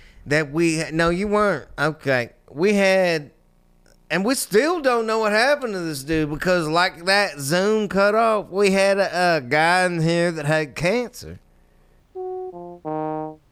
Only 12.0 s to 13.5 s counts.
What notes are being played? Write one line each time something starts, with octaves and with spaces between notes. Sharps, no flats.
F#4
F3
D#3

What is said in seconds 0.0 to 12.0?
that we? No, you weren't. Okay, we had, and we still don't know what happened to this dude because like that Zoom cut off. We had a, a guy in here that had cancer.